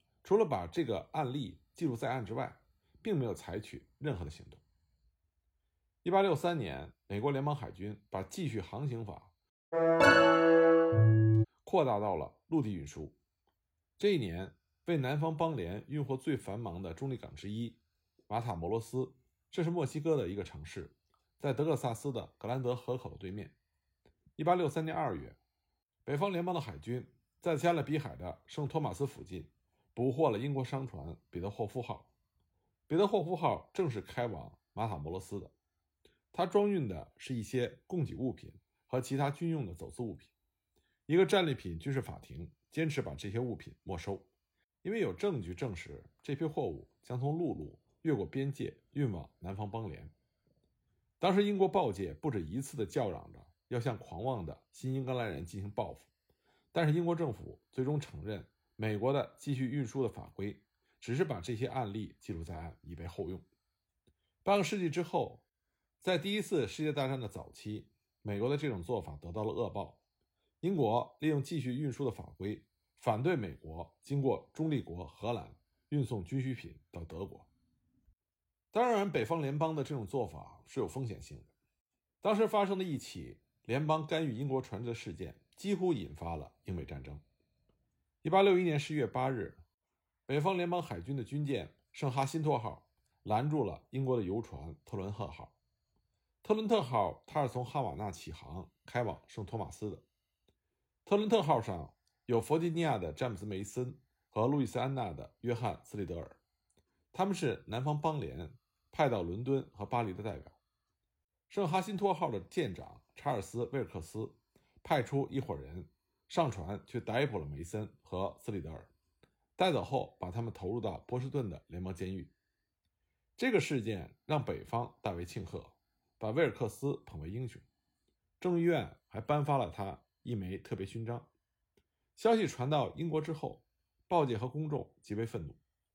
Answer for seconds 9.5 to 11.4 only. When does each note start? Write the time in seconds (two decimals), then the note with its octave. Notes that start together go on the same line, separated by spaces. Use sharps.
9.73 E3
10.00 C#5 A5 E6 F#6
10.92 A2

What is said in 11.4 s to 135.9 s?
扩大到了陆地运输。这一年，为南方邦联运货最繁忙的中立港之一——马塔摩罗斯，这是墨西哥的一个城市，在德克萨斯的格兰德河口的对面。1863年2月，北方联邦的海军在加勒比海的圣托马斯附近捕获了英国商船“彼得霍夫号”。彼得霍夫号正是开往马塔摩罗斯的，它装运的是一些供给物品和其他军用的走私物品。一个战利品军事法庭坚持把这些物品没收，因为有证据证实这批货物将从陆路越过边界运往南方邦联。当时英国报界不止一次地叫嚷着要向狂妄的新英格兰人进行报复，但是英国政府最终承认美国的继续运输的法规只是把这些案例记录在案以备后用。半个世纪之后，在第一次世界大战的早期，美国的这种做法得到了恶报。英国利用继续运输的法规，反对美国经过中立国荷兰运送军需品到德国。当然，北方联邦的这种做法是有风险性的。当时发生的一起联邦干预英国船只的事件，几乎引发了英美战争。一八六一年十一月八日，北方联邦海军的军舰“圣哈辛托号”拦住了英国的游船“特伦赫号”。特伦特号它是从哈瓦那起航，开往圣托马斯的。特伦特号上有弗吉尼亚的詹姆斯·梅森和路易斯安那的约翰·斯利德尔，他们是南方邦联派到伦敦和巴黎的代表。圣哈辛托号的舰长查尔斯·威尔克斯派出一伙人上船去逮捕了梅森和斯里德尔，带走后把他们投入到波士顿的联邦监狱。这个事件让北方大为庆贺，把威尔克斯捧为英雄。众议院还颁发了他一枚特别勋章。消息传到英国之后，报界和公众极为愤怒。